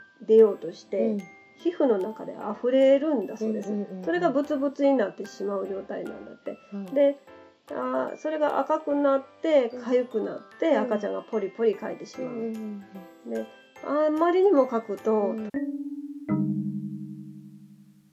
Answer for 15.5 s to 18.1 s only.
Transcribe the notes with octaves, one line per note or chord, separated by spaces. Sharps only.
C#4 D4
D3 G3 G#3 D#4